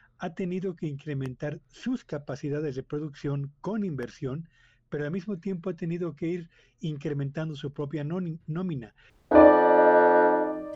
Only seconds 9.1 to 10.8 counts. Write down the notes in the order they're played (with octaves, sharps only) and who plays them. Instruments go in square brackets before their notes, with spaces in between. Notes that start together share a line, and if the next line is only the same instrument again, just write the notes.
[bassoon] F2 [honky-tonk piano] D#4 D5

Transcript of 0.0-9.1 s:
ha tenido que incrementar sus capacidades de producción con inversión, pero al mismo tiempo ha tenido que ir incrementando su propia nómina,